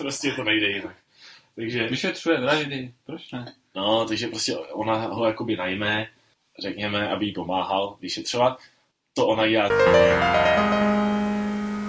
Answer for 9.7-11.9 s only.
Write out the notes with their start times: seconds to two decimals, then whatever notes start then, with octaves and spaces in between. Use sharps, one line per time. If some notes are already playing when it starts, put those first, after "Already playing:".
Already playing: G1 A#4
9.79 C5
9.86 F2
9.94 D5
10.10 C2
10.22 F5
10.33 C2 D#5
10.45 D#5
10.57 G#3 D#5
10.72 D#5
10.81 G#3